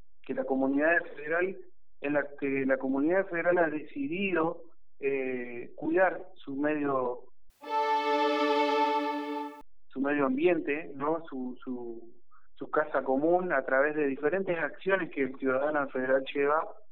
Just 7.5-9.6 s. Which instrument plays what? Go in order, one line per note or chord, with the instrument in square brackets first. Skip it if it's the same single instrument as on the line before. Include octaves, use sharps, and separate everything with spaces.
[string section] D4 A4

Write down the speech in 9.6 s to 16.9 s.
su medio ambiente no su, su su casa común a través de diferentes acciones que el ciudadano federal lleva